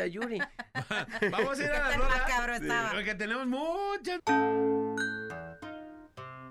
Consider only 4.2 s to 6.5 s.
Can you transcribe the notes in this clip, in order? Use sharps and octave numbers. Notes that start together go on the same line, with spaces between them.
A2 A3 C#4 A4 A5
F#6 G6
E2
D#4 F4
C3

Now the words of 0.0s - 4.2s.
a Yuri. Vamos a ir ¿Qué a la rola. Porque tenemos muchas,